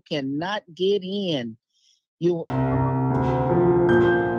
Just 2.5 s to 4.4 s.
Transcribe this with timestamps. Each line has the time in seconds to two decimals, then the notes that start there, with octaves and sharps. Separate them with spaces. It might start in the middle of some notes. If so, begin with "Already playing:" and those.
Already playing: C2
2.71 C2
3.10 D2
3.49 F3
3.89 A#2 G6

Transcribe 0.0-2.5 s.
cannot get in. You